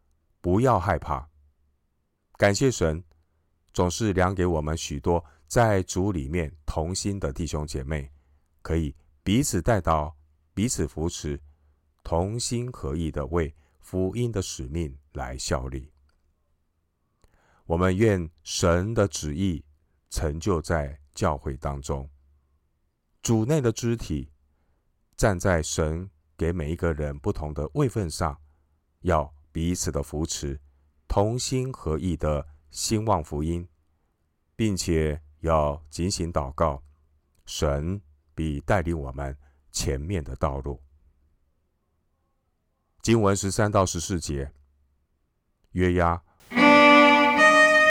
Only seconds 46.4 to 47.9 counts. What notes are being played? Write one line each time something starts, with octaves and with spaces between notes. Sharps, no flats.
B3 D4
D#5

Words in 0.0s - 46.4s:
不要害怕。感谢神，总是量给我们许多在主里面同心的弟兄姐妹，可以彼此带到，彼此扶持，同心合意的为福音的使命来效力。我们愿神的旨意。成就在教会当中，主内的肢体站在神给每一个人不同的位份上，要彼此的扶持，同心合意的兴旺福音，并且要警醒祷告，神必带领我们前面的道路。经文十三到十四节，约押